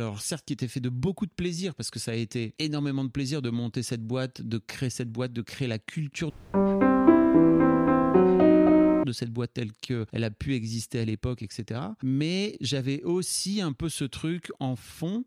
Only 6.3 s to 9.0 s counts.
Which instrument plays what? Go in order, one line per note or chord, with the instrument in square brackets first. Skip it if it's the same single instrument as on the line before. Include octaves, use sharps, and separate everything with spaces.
[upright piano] G3
C4
E4
E3
C4
C4
F#3
D#4
D#4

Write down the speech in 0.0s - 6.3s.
alors certes qui était fait de beaucoup de plaisir, parce que ça a été énormément de plaisir de monter cette boîte, de créer cette boîte, de créer la culture